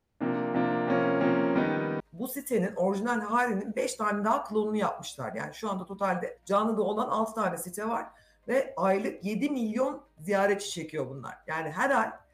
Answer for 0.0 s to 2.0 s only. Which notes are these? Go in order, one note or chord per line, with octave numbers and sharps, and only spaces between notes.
C3 F3 A#3 D4
C3 F3 A#3 D4
C3 F3 A#3 C#4
C3 F3 A#3 C#4
D#3 G3 B3 D#4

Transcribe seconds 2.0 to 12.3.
Bu sitenin orijinal halinin 5 tane daha klonunu yapmışlar. Yani şu anda totalde canlıda olan 6 tane site var ve aylık 7 milyon ziyaretçi çekiyor bunlar. Yani her ay